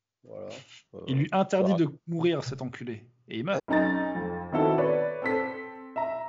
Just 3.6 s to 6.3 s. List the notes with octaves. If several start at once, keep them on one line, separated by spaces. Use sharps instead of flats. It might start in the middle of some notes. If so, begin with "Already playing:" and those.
B1 C#4 D#4 A#5 A6
F2
D#3 B3 C4 E4 F#4 A4
B4 C#5 D5
C4 A4 B6
E5 A#5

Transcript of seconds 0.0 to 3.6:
Voilà. Il lui interdit de mourir, cet enculé. Et il meurt.